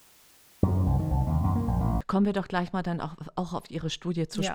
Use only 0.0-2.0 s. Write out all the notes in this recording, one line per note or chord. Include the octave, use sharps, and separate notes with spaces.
F#2
C2
D#3
C2
D#2
F#2
A#3
A#1
A1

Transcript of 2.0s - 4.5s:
Kommen wir doch gleich mal dann auch, auch auf Ihre Studie zu ja.